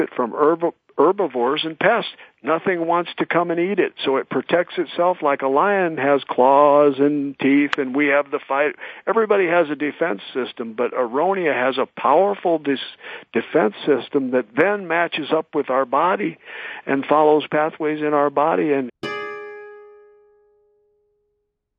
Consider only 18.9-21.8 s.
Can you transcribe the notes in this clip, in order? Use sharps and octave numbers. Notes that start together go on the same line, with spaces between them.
G#4 D5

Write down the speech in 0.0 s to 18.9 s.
it from herb- herbivores and pests. Nothing wants to come and eat it, so it protects itself like a lion has claws and teeth, and we have the fight. Everybody has a defense system, but aronia has a powerful dis- defense system that then matches up with our body and follows pathways in our body and,